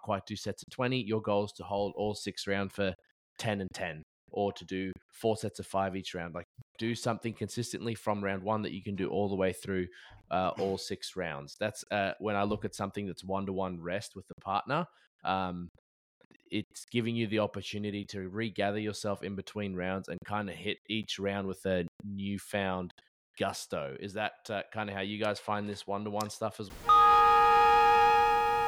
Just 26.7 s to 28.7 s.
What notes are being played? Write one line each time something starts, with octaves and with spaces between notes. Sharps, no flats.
A#4 G#5 D#6